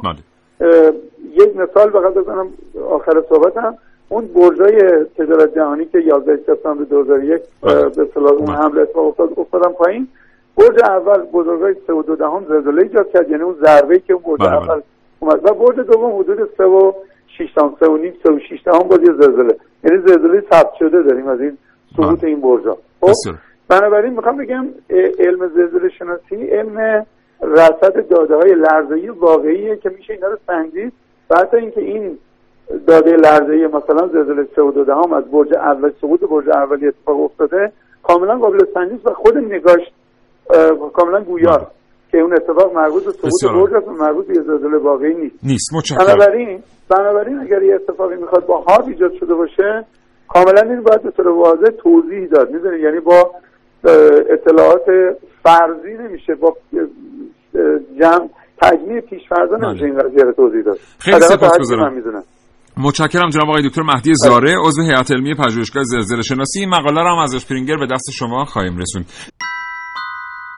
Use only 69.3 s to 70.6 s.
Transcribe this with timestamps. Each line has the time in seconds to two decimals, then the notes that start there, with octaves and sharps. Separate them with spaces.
69.41 B5 E6 G6 B6
69.96 C6 D#6 F#6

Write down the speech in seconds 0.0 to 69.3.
بله. یک مثال فقط بزنم آخر صحبتم. اون برجای تجارت جهانی که 11 سپتامبر 2001 بله. به اصطلاح اون بله. حمله اتفاق افتاد افتادن پایین. برج اول بزرگای 3 و 2 دهم زلزله ایجاد کرد یعنی اون ضربه که اون برج اول اومد. و برج دوم حدود 3 و 6 دهم 3 و نیم 3 و 6 دهم باز یه زلزله. یعنی زلزله ثبت شده داریم از این سقوط این برجا خب؟ بنابراین می‌خوام بگم علم زلزله شناسی علم رصد داده های لرزه‌ای واقعیه که میشه اینا رو سنجید. و حتی اینکه این داده لرزه‌ای مثلا زلزله 3 و 2 هم از برج اول سقوط برج اولی اتفاق افتاده کاملا قابل سنجش و خود نگاش کاملا گویار که اون اتفاق مربوط به سقوط برج است و مربوط به زلزله واقعی نیست. نیست بنابراین بنابراین اگر یه اتفاقی می‌خواد با هارد ایجاد شده باشه کاملا این باید به طور واضح توضیح داد. می‌دونید یعنی با اطلاعات فرضی نمیشه. با جمع تجمیع پیشفرضا نمیشه این قضیه رو توضیح داد. خیلی سپاسگزارم. متشکرم جناب آقای دکتر مهدی زاره عضو هیئت علمی پژوهشگاه زلزله شناسی. این مقاله رو هم از اسپرینگر به دست شما خواهیم رسوند.